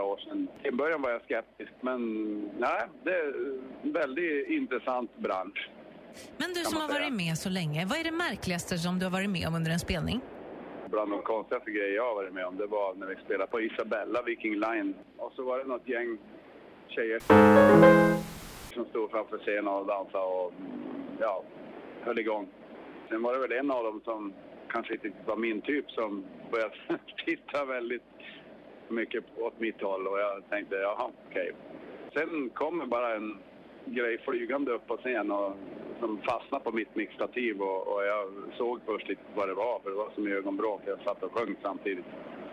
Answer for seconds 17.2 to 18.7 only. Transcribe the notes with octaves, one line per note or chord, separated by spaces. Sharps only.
G#2 A4
C#5
E3 G#3
C5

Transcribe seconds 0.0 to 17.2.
år sedan. I början var jag skeptisk, men nej, det är en väldigt intressant bransch. Men du som har säga. varit med så länge, vad är det märkligaste som du har varit med om under en spelning? Bland de konstigaste grejer jag har varit med om, det var när vi spelade på Isabella Viking Line. Och så var det något gäng tjejer